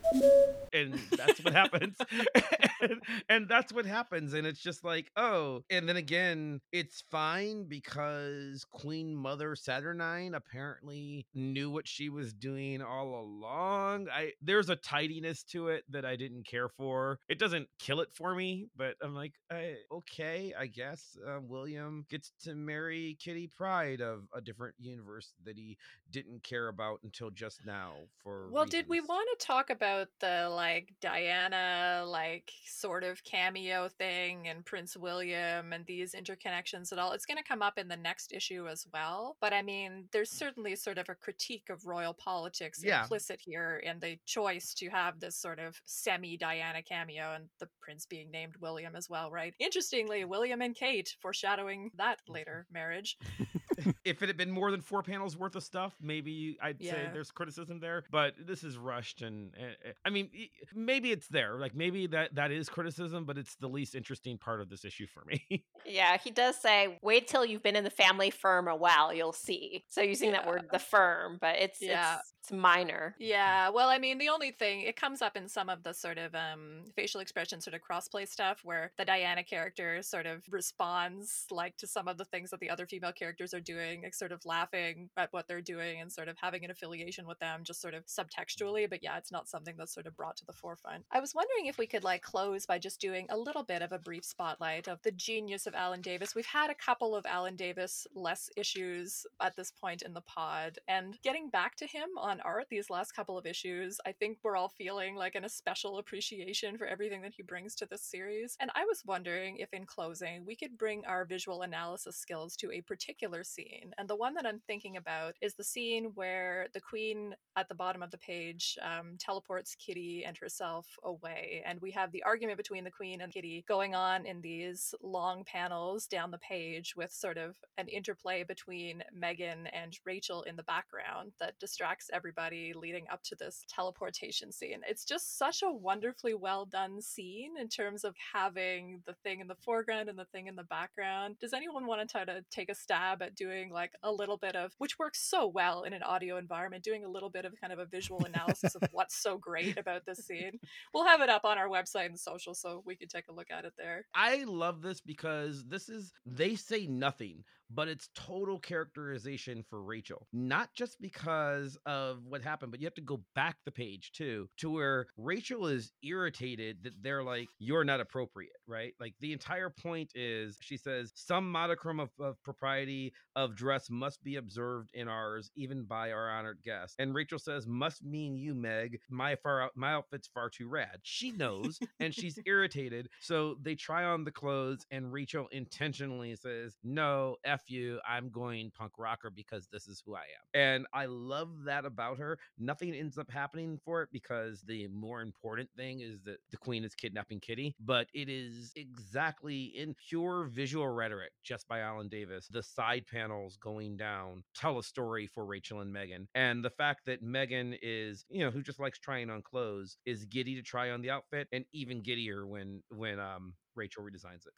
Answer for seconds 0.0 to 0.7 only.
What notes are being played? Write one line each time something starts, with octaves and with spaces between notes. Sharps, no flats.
E5
C4
C#5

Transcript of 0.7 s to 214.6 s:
And that's what happens. and, and that's what happens. And it's just like, oh, and then again, it's fine because Queen Mother Saturnyne apparently knew what she was doing all along. I there's a tidiness to it that I didn't care for. It doesn't kill it for me, but I'm like, I, okay, I guess uh, William gets to marry Kitty Pryde of a different universe that he didn't care about until just now. For well, reasons. did we want to talk about the like Diana like sort of cameo thing and Prince William and these interconnections at all? It's going to come up in the next issue as well, but I mean, there's certainly sort of a critique of royal politics yeah. implicit here in the choice to have this sort of semi Diana cameo and the prince being named William as well, right? Interestingly, William and Kate foreshadowing that mm-hmm. later marriage. if it had been more than four panels worth of stuff, maybe I'd yeah. say there's criticism there. But this is rushed, and uh, I mean, maybe it's there. Like maybe that that is criticism, but it's the least interesting part of this issue for me. yeah, he does say, "Wait till you've been in the family firm a while, you'll see." So using yeah. that word, the firm, but it's yeah. it's it's minor. Yeah. Well, I mean, the only thing it comes up in some of the sort of um facial expression sort of crossplay stuff where the Diana character sort of responds like to some of the things that the other female characters are doing, like sort of laughing at what they're doing and sort of having an affiliation with them, just sort of mm-hmm. subtextually. But yeah, it's not something that's sort of brought to the forefront. I was wondering if we could like close by just doing a little bit of a brief spotlight of the genius of Alan Davis. We've had a couple of Alan Davis less issues at this point in the pod, and getting back to him on art these last couple of issues, I think we're all feeling like an, especial appreciation for everything that he brings to this series. And I was wondering if, in closing, we could bring our visual analysis skills to a particular series scene. And the one that I'm thinking about is the scene where the queen at the bottom of the page um, teleports Kitty and herself away. And we have the argument between the queen and Kitty going on in these long panels down the page with sort of an interplay between Megan and Rachel in the background that distracts everybody leading up to this teleportation scene. It's just such a wonderfully well done scene in terms of having the thing in the foreground and the thing in the background. Does anyone want to try to take a stab at doing like a little bit of, which works so well in an audio environment, doing a little bit of kind of a visual analysis of what's so great about this scene? We'll have it up on our website and social so we can take a look at it there. I love this because this is they say nothing, but it's total characterization for Rachel. Not just because of what happened, but you have to go back the page too, to where Rachel is irritated that they're like, you're not appropriate, right? Like the entire point is she says, some modicum of, of propriety of dress must be observed in ours, even by our honored guests. And Rachel says, must mean you, Meg. My far out, my outfit's far too rad. She knows and she's irritated. So they try on the clothes, and Rachel intentionally says, No, F you. I'm going punk rocker because this is who I am. And I love that about her. Nothing ends up happening for it because the more important thing is that the queen is kidnapping Kitty, but it is exactly in pure visual rhetoric, just by Alan Davis. The side panels going down tell a story for Rachel and Megan. And the fact that Megan is, you know, who just likes trying on clothes, is giddy to try on the outfit and even giddier when when um Rachel redesigns it.